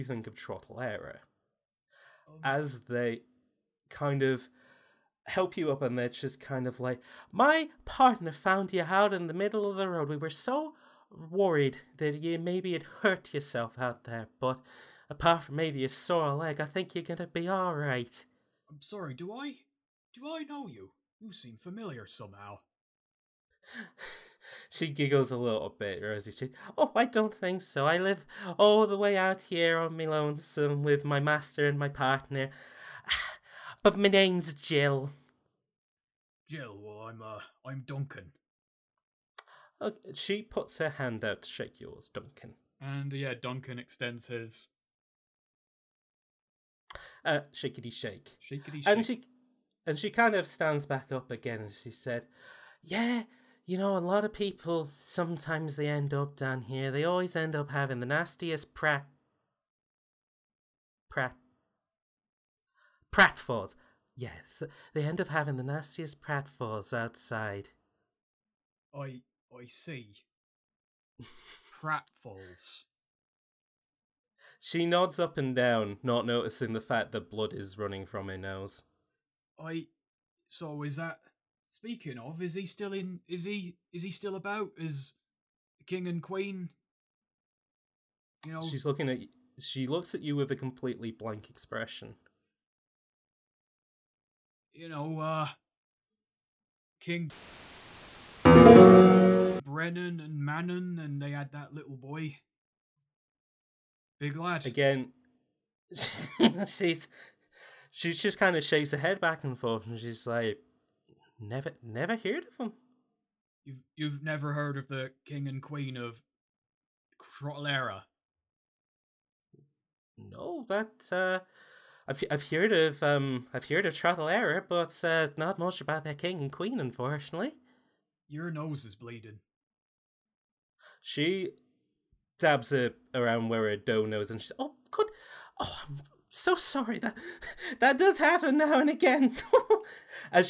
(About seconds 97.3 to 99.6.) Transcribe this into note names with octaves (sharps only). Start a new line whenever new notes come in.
E2
A#2
A#3
F#3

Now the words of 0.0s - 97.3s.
think of Trottlera, Um, as they kind of help you up and they're just kind of like, My partner found you out in the middle of the road. We were so worried that you maybe had hurt yourself out there, but apart from maybe a sore leg, I think you're gonna be alright. I'm sorry, do I? Do I know you? You seem familiar somehow. She giggles a little bit, Rosie. She, oh, I don't think so. I live all the way out here on me lonesome with my master and my partner. But my name's Jill. Jill, well, I'm, uh, I'm Duncan. Okay, she puts her hand out to shake yours, Duncan. And, uh, yeah, Duncan extends his Uh, shakety shake. shakety shake. And she, and she kind of stands back up again, and she said, "Yeah, you know, a lot of people sometimes they end up down here. They always end up having the nastiest prat, prat, pratfalls. Yes, they end up having the nastiest pratfalls outside. I, I see. Pratfalls. She nods up and down, not noticing the fact that blood is running from her nose. I. So is that? Speaking of, is he still in? Is he? Is he still about? Is king and queen? You know, She's looking at. She looks at you with a completely blank expression. You know, uh, King